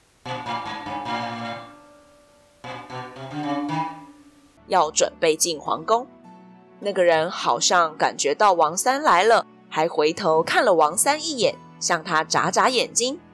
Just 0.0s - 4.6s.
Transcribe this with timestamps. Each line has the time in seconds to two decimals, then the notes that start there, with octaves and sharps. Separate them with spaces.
0.26 A#2
0.46 A2
0.65 G#2
0.86 G2
1.05 A2
2.64 A#2
2.90 B2
3.16 C3
3.31 D3
3.43 C#3
3.69 D#3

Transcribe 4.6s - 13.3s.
要准备进皇宫，那个人好像感觉到王三来了，还回头看了王三一眼，向他眨眨眼睛，